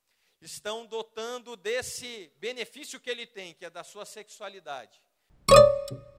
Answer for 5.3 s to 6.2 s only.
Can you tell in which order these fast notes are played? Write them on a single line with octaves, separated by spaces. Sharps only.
C#6 C#5 D#6 D5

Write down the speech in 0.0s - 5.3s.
estão dotando desse benefício que ele tem, que é da sua sexualidade.